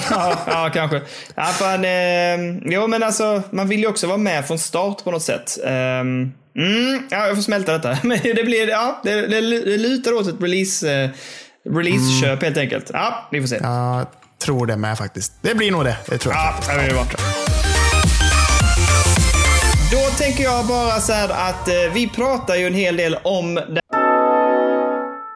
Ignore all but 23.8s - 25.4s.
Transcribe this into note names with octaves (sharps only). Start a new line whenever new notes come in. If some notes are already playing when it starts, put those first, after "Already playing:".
B3 C#4 D#4 F#4 A4 D#5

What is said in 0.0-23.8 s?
ja, ja, kanske. Ja, fan, eh, jo, men alltså, man vill ju också vara med från start på något sätt. Ehm, mm, ja, jag får smälta detta. Men det blir, ja, det, det, det lutar åt ett release, eh, release-köp helt enkelt. Ja, vi får se. jag tror det med faktiskt. Det blir nog det. Det tror jag. Ja, det vara. Då tänker jag bara så här att eh, vi pratar ju en hel del om det